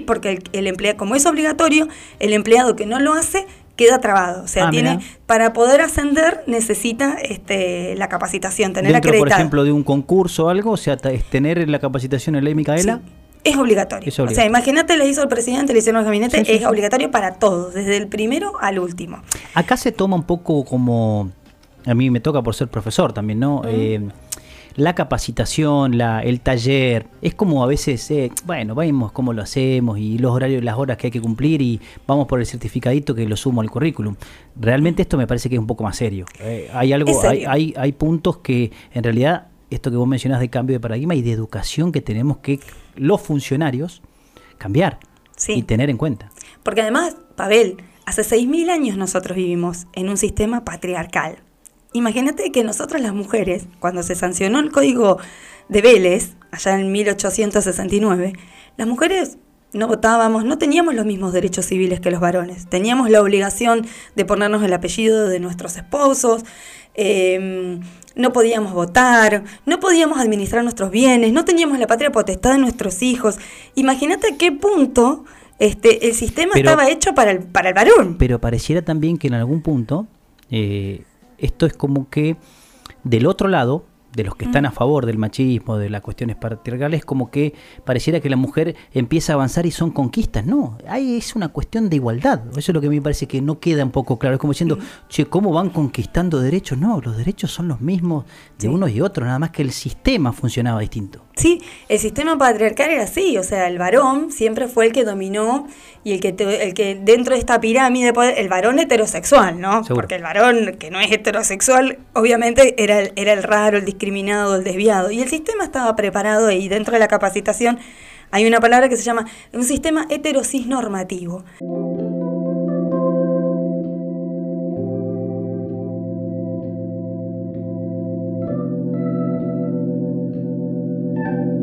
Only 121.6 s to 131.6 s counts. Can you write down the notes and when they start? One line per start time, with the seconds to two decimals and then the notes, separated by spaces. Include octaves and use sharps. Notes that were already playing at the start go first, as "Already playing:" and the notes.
Already playing: F3 C4 E4
121.69 F4
121.75 G4
121.95 G4
121.98 F3 C4 E4 A4
122.21 B4
122.46 C5
122.68 D5
122.91 F3 C4 E4 C5
123.84 F3 C4 E4
124.71 F4
124.76 A2 F3 C4 E4 G4
125.69 A2 F3 C4 E4
126.63 A2 F3 C4 E4
127.54 A2 F3 C4 E4
128.42 E5
128.47 C3 F3 B3 D4 D5
128.94 E5
129.40 C3 F3 B3 D4
130.33 C3 F3 B3 D4
131.16 A5
131.25 C3 F3 B3 D4 G5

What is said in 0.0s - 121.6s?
Porque el, el empleado, como es obligatorio, el empleado que no lo hace queda trabado. O sea, Ah, tiene para poder ascender necesita este, la capacitación, tener Dentro, por acreditada. ejemplo, de un concurso o algo, o sea, es tener la capacitación en ley Micaela. Es obligatorio. Es O sea, imagínate, le hizo el presidente, le hicieron el gabinete, Sí, sí, es sí. obligatorio para todos, desde el primero al último. Acá se toma un poco como, a mí me toca por ser profesor también, ¿no? Eh, la capacitación, la, el taller, es como a veces, eh, bueno, vemos cómo lo hacemos y los horarios, las horas que hay que cumplir y vamos por el certificadito que lo sumo al currículum. Realmente esto me parece que es un poco más serio. Eh, hay algo, hay, hay, hay puntos que en realidad, esto que vos mencionás de cambio de paradigma y de educación que tenemos que los funcionarios cambiar Sí. y tener en cuenta. Porque además, Pavel, hace 6.000 años nosotros vivimos en un sistema patriarcal. Imagínate que nosotras las mujeres, cuando se sancionó el código de Vélez, allá en 1869, las mujeres no votábamos, no teníamos los mismos derechos civiles que los varones. Teníamos la obligación de ponernos el apellido de nuestros esposos, eh, no podíamos votar, no podíamos administrar nuestros bienes, no teníamos la patria potestad de nuestros hijos. Imagínate a qué punto este, el sistema Pero- estaba hecho para el, para el varón. Pero pareciera también que en algún punto eh, esto es como que del otro lado, de los que están a favor del machismo, de las cuestiones patriarcales, como que pareciera que la mujer empieza a avanzar y son conquistas. No, ahí es una cuestión de igualdad. Eso es lo que a mí me parece que no queda un poco claro. Es como diciendo, che, ¿cómo van conquistando derechos? No, los derechos son los mismos de unos y otros, nada más que el sistema funcionaba distinto. Sí, el sistema patriarcal era así, o sea, el varón siempre fue el que dominó y el que, te- el que dentro de esta pirámide el varón heterosexual, ¿no? Seguro. Porque el varón que no es heterosexual, obviamente era el, era el raro, el discriminado, el desviado. Y el sistema estaba preparado y dentro de la capacitación hay una palabra que se llama un sistema heterosis normativo.